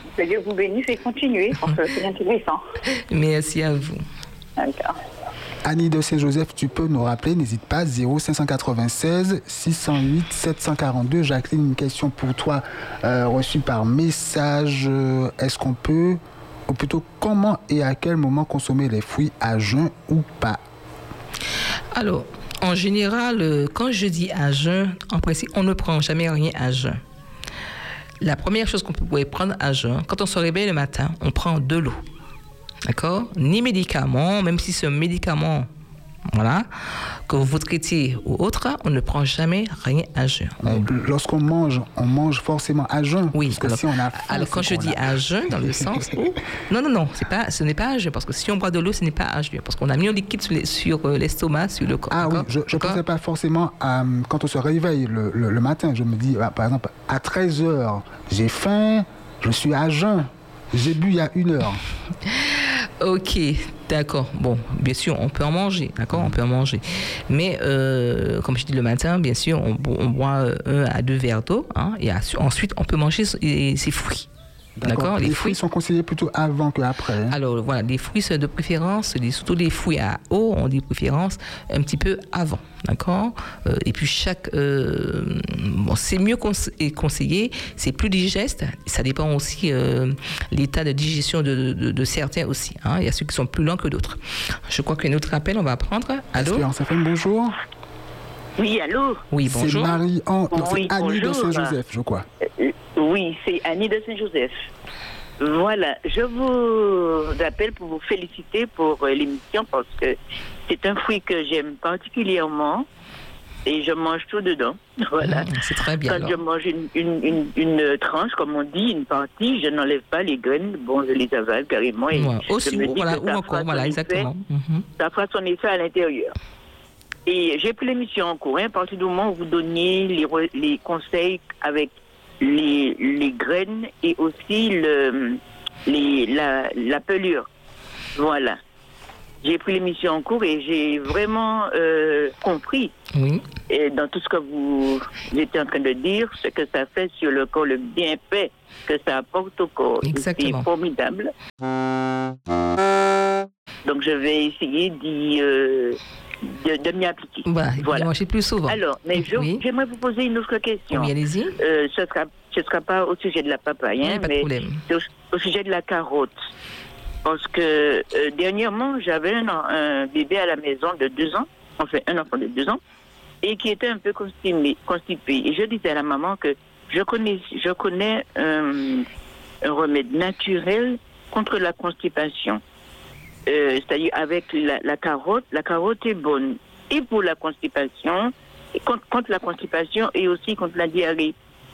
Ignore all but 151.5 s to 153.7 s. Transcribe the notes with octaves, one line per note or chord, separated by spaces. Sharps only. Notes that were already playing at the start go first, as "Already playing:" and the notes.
C3
F2
G3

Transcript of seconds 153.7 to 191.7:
Donc je vais essayer d'y, euh, de, de m'y appliquer. faut Voilà. manger plus souvent. Alors, mais Oui. j'aimerais vous poser une autre question. Oui, allez-y. Euh, ce sera, ce sera pas au sujet de la papaye, hein, mais au, au sujet de la carotte. Parce que euh, dernièrement, j'avais un, bébé à la maison de deux ans, enfin un enfant de deux ans, et qui était un peu constipé. constipé. Et je disais à la maman que je connais, je connais euh, un remède naturel contre la constipation. Euh, C'est-à-dire avec la, la carotte, la carotte est bonne et pour la constipation, et contre, contre la constipation et aussi contre la diarrhée.